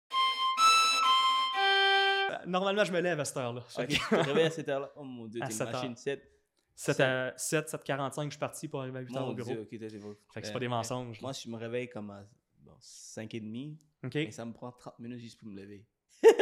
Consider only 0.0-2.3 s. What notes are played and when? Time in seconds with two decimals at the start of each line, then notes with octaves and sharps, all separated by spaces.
0.13 C6
0.59 E6
1.05 C6
1.55 G4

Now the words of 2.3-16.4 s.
normalement, je me lève à cette heure-là. Ok, tu te réveilles à cette heure-là. Oh mon dieu, t'es une 7 machine 7. 7 à 7, 7h45, je suis parti pour arriver à 8h Mon au bureau. dieu, Fait que c'est euh, pas des mensonges. Moi, je me réveille comme à bon, 5h30 OK? et ça me prend 30 minutes juste pour me lever.